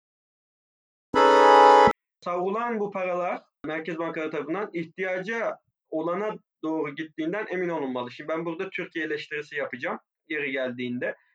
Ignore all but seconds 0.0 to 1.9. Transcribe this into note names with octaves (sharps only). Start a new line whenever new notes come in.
C#4 D#4 G#4 A4 B4 B5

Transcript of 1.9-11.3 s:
Savrulan bu paralar merkez bankaları tarafından ihtiyaca olana doğru gittiğinden emin olunmalı. Şimdi ben burada Türkiye eleştirisi yapacağım yeri geldiğinde.